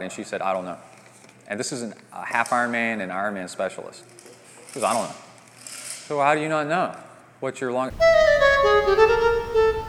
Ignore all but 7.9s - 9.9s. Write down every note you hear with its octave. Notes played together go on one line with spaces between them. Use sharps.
E5
D#5
D5
C#5
G#4
G4
A4
A#4
A#4
A4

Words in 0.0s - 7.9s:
And she said, I don't know. And this is an, a half Ironman and Ironman specialist. She goes, I don't know. So, how do you not know? What's your long?